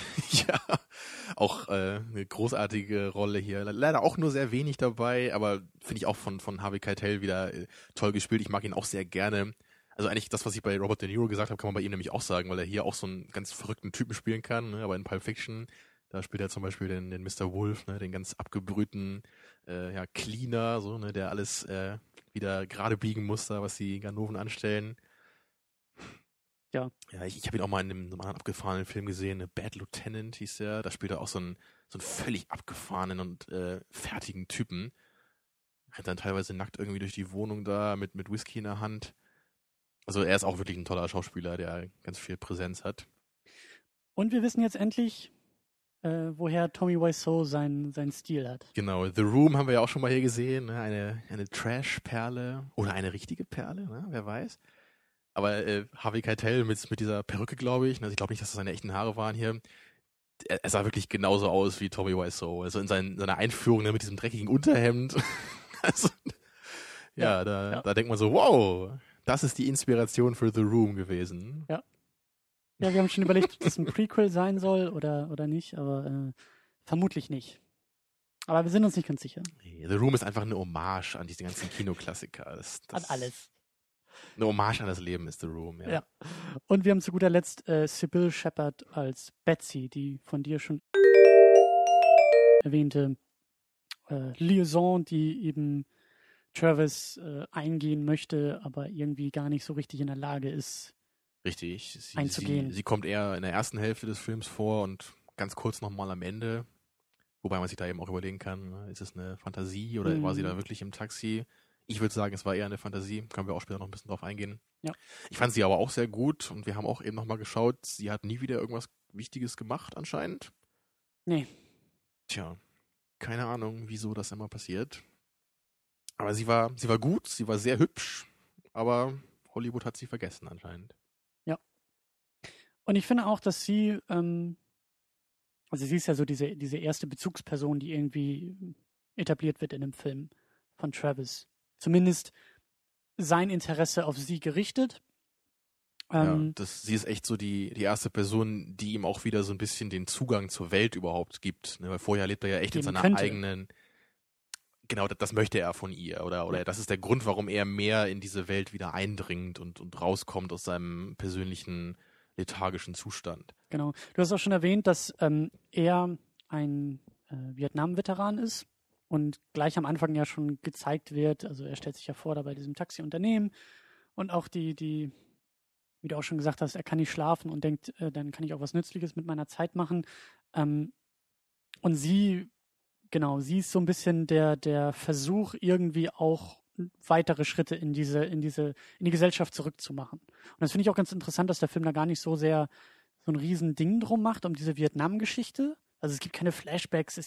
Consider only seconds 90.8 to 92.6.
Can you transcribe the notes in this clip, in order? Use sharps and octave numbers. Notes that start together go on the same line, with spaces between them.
G4
A#4
D5
E5
F5
F5
E5
D5
A#4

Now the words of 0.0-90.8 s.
ja, auch äh, eine großartige Rolle hier. Leider auch nur sehr wenig dabei, aber finde ich auch von, von Harvey Keitel wieder äh, toll gespielt. Ich mag ihn auch sehr gerne. Also eigentlich das, was ich bei Robert De Niro gesagt habe, kann man bei ihm nämlich auch sagen, weil er hier auch so einen ganz verrückten Typen spielen kann. Ne? Aber in Pulp Fiction, da spielt er zum Beispiel den, den Mr. Wolf, ne? den ganz abgebrühten äh, ja, Cleaner, so, ne? der alles äh, wieder gerade biegen muss, da, was die Ganoven anstellen ja. Ja, ich, ich habe ihn auch mal in einem, anderen abgefahrenen Film gesehen, Bad Lieutenant hieß der. Da spielt er auch so einen, so einen völlig abgefahrenen und äh, fertigen Typen. Rennt dann teilweise nackt irgendwie durch die Wohnung da mit, mit Whisky in der Hand. Also er ist auch wirklich ein toller Schauspieler, der ganz viel Präsenz hat. Und wir wissen jetzt endlich, äh, woher Tommy Wiseau seinen sein Stil hat. Genau, The Room haben wir ja auch schon mal hier gesehen, ne? eine, eine Trash-Perle oder eine richtige Perle, ne? wer weiß. Aber äh, Harvey Keitel mit, mit dieser Perücke, glaube ich, also ich glaube nicht, dass das seine echten Haare waren hier, er, er sah wirklich genauso aus wie Tommy Wiseau. Also in sein, seiner Einführung ne, mit diesem dreckigen Unterhemd. also, ja, ja, da, ja. da denkt man so, wow, das ist die Inspiration für The Room gewesen. Ja. Ja, wir haben schon überlegt, ob das ein Prequel sein soll oder, oder nicht, aber äh, vermutlich nicht. Aber wir sind uns nicht ganz sicher. The Room ist einfach eine Hommage an diese ganzen Kinoklassiker. Das, das, an alles. Eine Hommage an das Leben ist The Room, ja. ja. Und wir haben zu guter Letzt äh, Sybil Shepard als Betsy, die von dir schon